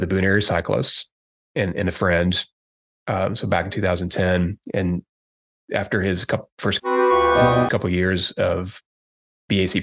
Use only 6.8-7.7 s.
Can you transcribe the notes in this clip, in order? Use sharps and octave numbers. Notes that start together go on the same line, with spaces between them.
C4 F#4 B4
G4 B4
D2 F4 C#6
B2 G3 D#5